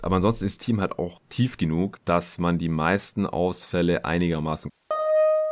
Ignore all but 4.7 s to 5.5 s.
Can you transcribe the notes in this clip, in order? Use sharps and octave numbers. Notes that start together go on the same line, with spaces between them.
D#5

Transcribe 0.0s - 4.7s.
Aber ansonsten ist das Team halt auch tief genug, dass man die meisten Ausfälle einigermaßen